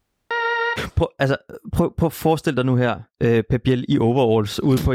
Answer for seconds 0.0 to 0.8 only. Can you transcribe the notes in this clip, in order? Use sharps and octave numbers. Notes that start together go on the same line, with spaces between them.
A#4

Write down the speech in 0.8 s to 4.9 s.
Prøv, altså, prøv, prøv at forestille dig nu her, øh, Pep Biel i overalls, ude på en